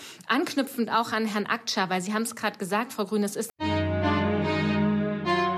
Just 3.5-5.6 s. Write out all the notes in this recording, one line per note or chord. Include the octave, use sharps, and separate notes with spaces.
F#2 D#3 G#3 D#4
D4 F4
D#4
F#3 F4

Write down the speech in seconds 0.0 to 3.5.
anknüpfend auch an Herrn Aktscher, weil Sie haben es gerade gesagt, Frau Grün, es ist